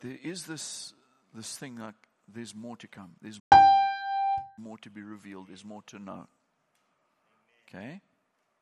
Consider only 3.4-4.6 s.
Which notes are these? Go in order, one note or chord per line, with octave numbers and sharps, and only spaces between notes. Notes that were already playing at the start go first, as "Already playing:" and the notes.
G5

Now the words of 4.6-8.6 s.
more to be revealed, there's more to know. Okay?